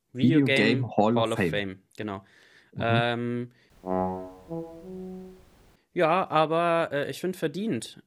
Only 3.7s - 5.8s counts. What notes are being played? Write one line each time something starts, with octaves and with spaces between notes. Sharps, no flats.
F#2
E3
F#3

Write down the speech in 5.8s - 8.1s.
ja, aber äh, ich finde verdient.